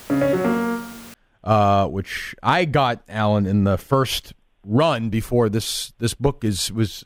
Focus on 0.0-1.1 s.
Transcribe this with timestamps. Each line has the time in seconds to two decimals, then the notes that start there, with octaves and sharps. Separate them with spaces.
0.10 C#3
0.21 C#4
0.33 F#3
0.45 A#3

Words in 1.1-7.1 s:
uh, which I got Alan in the first run before this this book is was